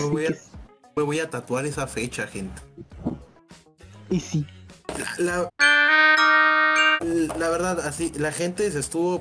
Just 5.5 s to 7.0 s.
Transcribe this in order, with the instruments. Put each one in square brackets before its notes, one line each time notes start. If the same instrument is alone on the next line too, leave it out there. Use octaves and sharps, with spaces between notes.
[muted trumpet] D4 [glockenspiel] G6 D7 G7
[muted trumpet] D#4
[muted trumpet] D#4 [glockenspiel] D6 F6 A#6
[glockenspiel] G6 D7 F7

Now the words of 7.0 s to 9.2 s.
la- la verdad, así, la gente se estuvo